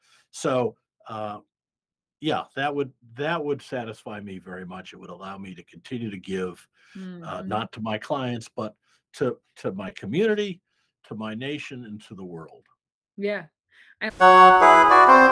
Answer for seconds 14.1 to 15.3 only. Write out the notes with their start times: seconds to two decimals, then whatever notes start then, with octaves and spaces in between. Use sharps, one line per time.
14.21 F#3 C#5 F#5
14.61 E4 G#4 B4
14.91 F#4 D5
15.08 C4 C5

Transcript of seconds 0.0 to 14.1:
So, uh, yeah, that would that would satisfy me very much. It would allow me to continue to give, uh, Mhm. not to my clients, but to to my community, to my nation, and to the world. Yeah. I